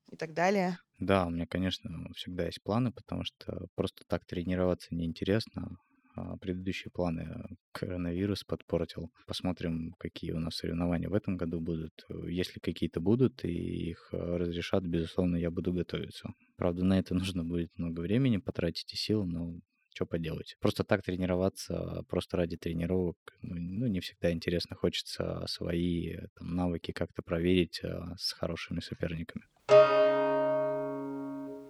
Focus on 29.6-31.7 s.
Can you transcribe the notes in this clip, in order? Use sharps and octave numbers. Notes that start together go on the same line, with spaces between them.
C#3 D#4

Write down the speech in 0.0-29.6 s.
и так далее? Да, у меня, конечно, всегда есть планы, потому что просто так тренироваться неинтересно. А, предыдущие планы коронавирус подпортил. Посмотрим, какие у нас соревнования в этом году будут. Если какие-то будут и их э, разрешат, безусловно, я буду готовиться. Правда, на это нужно будет много времени потратить и сил, но что поделать. Просто так тренироваться, просто ради тренировок, ну, ну не всегда интересно. Хочется свои там, навыки как-то проверить а, с хорошими соперниками.